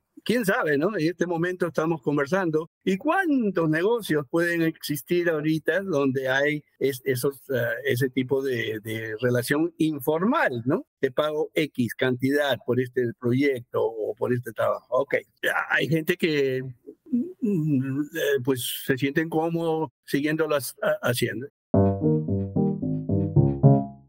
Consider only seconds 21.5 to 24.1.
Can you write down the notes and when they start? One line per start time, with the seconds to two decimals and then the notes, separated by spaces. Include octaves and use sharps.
21.74 G2
22.01 D#3 A#3
22.28 G2
22.55 D#3 G3 A#3
22.82 G#1
23.09 G2 D#3
23.36 C#2
23.63 C#3 G#3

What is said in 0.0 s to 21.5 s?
quién sabe, ¿no? En este momento estamos conversando. ¿Y cuántos negocios pueden existir ahorita donde hay esos, eh, ese tipo de, relación informal, ¿no? Te pago X cantidad por este proyecto o por este trabajo. Ok, hay gente que mm, eh, pues se sienten cómodos siguiéndolas haciendo.